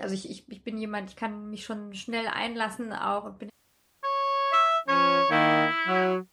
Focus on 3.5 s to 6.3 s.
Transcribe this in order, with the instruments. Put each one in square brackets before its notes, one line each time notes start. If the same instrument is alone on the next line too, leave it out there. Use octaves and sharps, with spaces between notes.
[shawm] C#5
[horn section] E5
[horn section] F3 C#4 [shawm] C#5
[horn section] D#3 A#3 [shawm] E4
[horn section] F#3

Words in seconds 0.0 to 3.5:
Also ich, ich, ich bin jemand, ich kann mich schon schnell einlassen, auch und bin